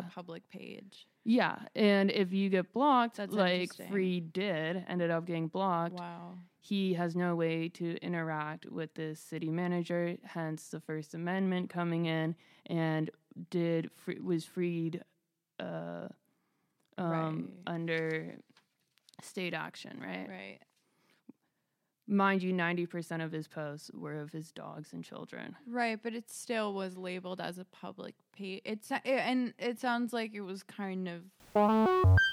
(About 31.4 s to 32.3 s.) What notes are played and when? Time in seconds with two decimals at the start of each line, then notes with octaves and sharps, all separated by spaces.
31.55 G#3
31.68 A3
31.86 F#4
32.04 F#2
32.17 G6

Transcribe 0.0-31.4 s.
with a public page. Yeah, and if you get blocked, That's like. Freed did, ended up getting blocked, Wow. he has no way to interact with the city manager. Hence, the First Amendment coming in and did free, was freed uh, um, Right. under state action, right? Right. Mind you, ninety percent of his posts were of his dogs and children. Right, but it still was labeled as a public page. It's and it sounds like it was kind of